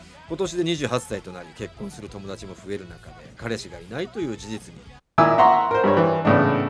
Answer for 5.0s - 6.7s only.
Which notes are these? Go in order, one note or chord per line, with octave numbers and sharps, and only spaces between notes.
A#2 D#3 E4 G#5 D6 E6
E5 F#5 A#5 C6 C#6
A#4 C5
G2 G3 D4 C#5
E3
A2 C#3 B3 D4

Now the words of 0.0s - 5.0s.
今年で28歳となり結婚する友達も増える中で彼氏がいないという事実に